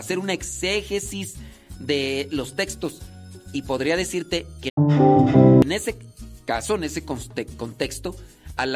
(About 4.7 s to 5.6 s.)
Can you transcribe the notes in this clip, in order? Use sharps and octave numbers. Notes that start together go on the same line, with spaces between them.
D3
C4 G4
C2
C3 G3 C4 E4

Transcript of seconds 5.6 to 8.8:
en ese caso, en ese conte- contexto, al